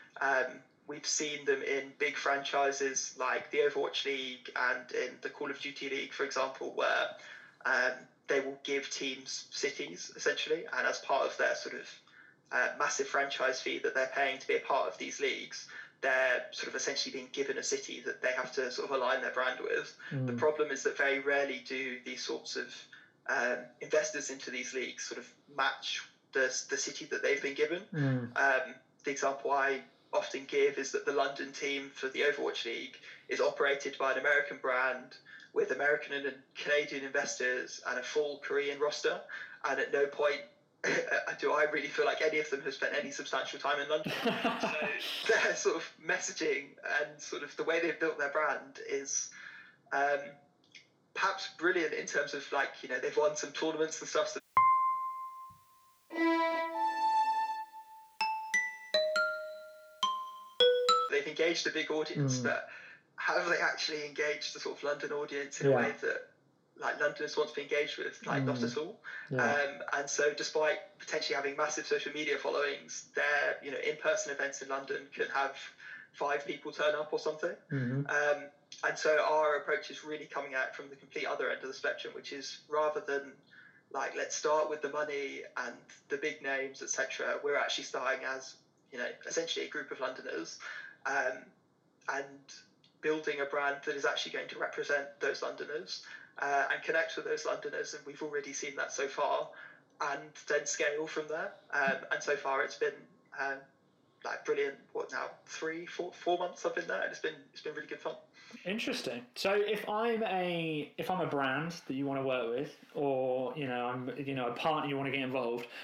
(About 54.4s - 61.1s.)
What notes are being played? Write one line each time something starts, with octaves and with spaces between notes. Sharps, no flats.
C6
E4
A5
A5
B6
D#5
F6
C6
B4
E6